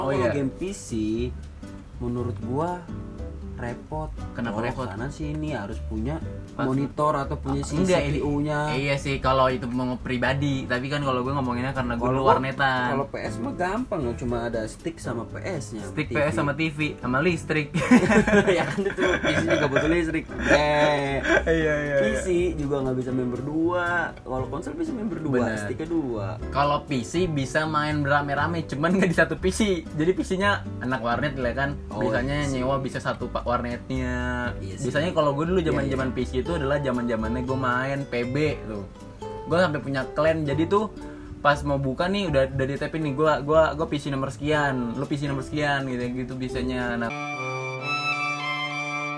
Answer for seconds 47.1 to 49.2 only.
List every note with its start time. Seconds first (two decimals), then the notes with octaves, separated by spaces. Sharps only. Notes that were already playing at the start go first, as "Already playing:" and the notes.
Already playing: D3 D6
47.36 C3
47.82 D3 E6
48.12 D6
48.43 C6
48.74 D6